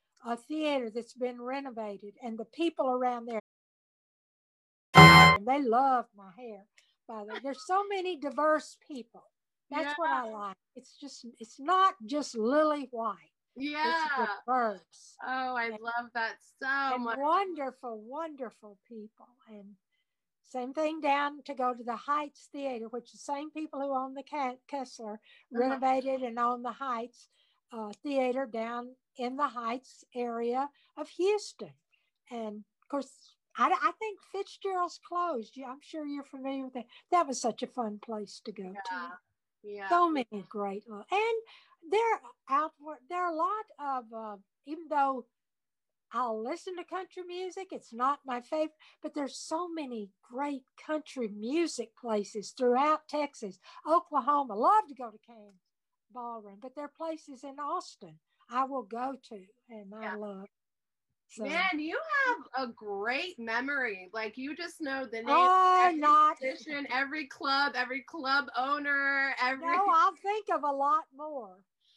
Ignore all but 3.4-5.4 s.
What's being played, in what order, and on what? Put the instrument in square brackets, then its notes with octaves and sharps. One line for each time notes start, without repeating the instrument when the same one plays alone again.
[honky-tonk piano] G1 E2 [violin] C6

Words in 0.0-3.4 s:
uh, theater that's been renovated, and the people around there.